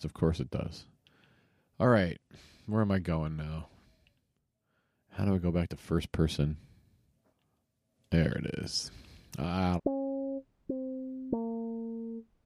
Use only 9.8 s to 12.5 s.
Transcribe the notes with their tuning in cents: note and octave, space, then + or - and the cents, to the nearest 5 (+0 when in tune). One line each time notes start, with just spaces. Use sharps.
C#4 -35
C4 -5
A#3 -35